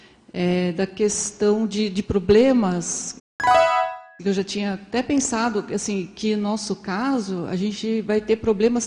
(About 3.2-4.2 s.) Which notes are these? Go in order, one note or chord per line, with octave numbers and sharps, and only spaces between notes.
E5 F#5 B5 D#6 G#6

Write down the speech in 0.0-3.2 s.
é, da questão de, de, problemas,